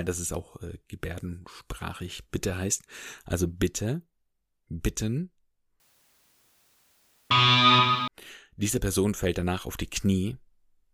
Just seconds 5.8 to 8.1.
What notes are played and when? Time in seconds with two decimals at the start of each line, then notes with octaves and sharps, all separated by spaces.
7.31 B2